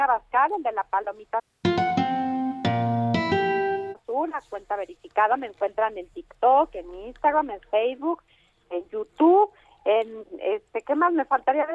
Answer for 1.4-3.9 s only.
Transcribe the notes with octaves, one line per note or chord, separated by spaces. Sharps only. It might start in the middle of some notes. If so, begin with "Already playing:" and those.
F4
F#5
C4
A#2
E4
G4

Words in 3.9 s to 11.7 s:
azul, la cuenta verificada, me encuentran en TikTok, en Instagram, en Facebook, en YouTube, en, este, ¿qué más me faltaría?